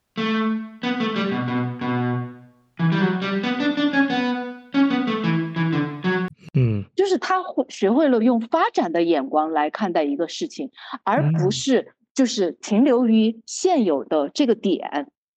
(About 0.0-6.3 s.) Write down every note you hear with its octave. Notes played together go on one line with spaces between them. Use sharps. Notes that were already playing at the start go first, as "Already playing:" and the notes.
A3
B3
A3
G3
B2
B2
B2
E3
G3
F#3
G3
B3
D4
D4
C#4
B3
C#4
B3
A3
E3
E3
D3
F#3